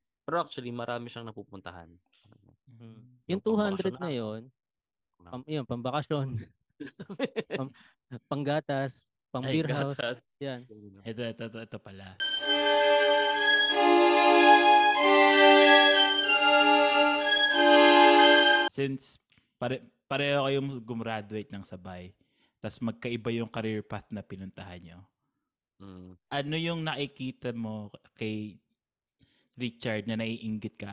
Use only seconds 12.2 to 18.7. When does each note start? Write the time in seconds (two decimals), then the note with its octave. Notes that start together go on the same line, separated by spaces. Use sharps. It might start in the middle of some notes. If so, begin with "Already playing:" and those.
Already playing: G6
12.43 D4 G#4
12.76 G6
13.39 G#6
13.71 D4 F4 G#4
14.35 G#5
14.98 D4 G4 C6
15.31 G6
15.62 G#6
15.95 G6
16.26 D4 G#4 F6
16.90 F6
17.22 G#6
17.54 D4 F4 G#4 G6
18.18 G6